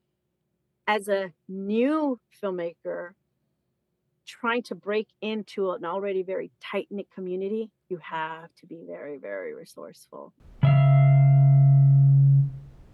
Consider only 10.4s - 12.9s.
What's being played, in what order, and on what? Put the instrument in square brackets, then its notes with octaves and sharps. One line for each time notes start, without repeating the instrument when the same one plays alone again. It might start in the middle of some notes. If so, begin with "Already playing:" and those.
[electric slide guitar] C#3 E5 F5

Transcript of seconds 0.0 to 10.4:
as a new filmmaker, trying to break into an already very tight knit community, you have to be very, very resourceful.